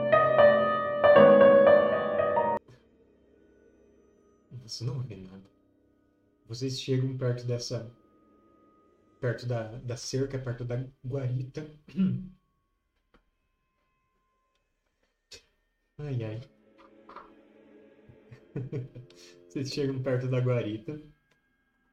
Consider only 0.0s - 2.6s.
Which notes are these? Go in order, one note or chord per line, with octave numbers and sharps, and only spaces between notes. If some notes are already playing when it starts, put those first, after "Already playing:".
Already playing: C3 A3 D4 D5
D#5
D5
D5
D#3 G#3 B3 C#5
C#5
D5
D#5
D#5
A#5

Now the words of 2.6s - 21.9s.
você não vê nada. Vocês chegam perto dessa perto da, da cerca, perto da guarita. Ai, ai. Vocês chegam perto da guarita.